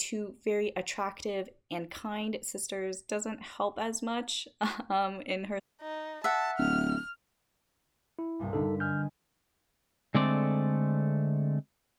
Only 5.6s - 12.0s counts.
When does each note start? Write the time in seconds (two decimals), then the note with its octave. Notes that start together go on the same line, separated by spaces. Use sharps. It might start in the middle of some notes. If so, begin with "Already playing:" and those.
5.82 D#4
6.24 E5 F#5 A5
6.59 D1 F6
8.19 E4
8.39 C2 G2 A#2
8.53 D3 D4 D#4 A4 B5
8.80 D#5 G#5 F6 G6
10.14 D3 G#3 A3 C4 D5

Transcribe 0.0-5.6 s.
two very attractive and kind sisters doesn't help as much um, in her